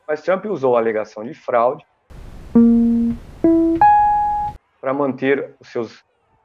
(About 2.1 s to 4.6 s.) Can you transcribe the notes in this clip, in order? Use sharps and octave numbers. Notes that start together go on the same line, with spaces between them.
A#3
E4
G#5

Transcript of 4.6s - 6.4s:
para manter os seus